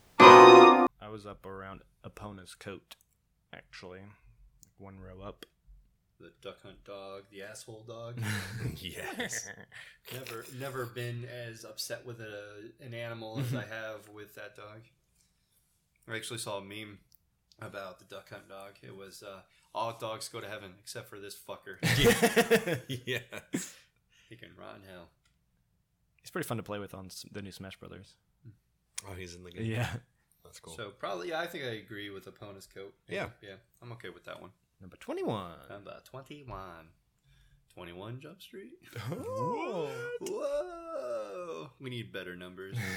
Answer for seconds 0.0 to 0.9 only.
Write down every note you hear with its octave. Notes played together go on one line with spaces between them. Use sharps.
B2 B3 C4 D4 F4 A#4 D6 D#6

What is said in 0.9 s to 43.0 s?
I was up around Epona's coat, actually, like one row up. The duck hunt dog, the asshole dog. yes never, never been as upset with a, an animal as I have with that dog. I actually saw a meme about the duck hunt dog. It was uh, all dogs go to heaven except for this fucker. yeah he can rot in hell. He's pretty fun to play with on the new Smash Brothers. oh he's in the game Yeah. that's cool So probably, yeah, I think I agree with Epona's coat. Yeah. yeah, I'm okay with that one. Number twenty-one. Number twenty-one. 21 Jump Street? Oh. Whoa! We need better numbers.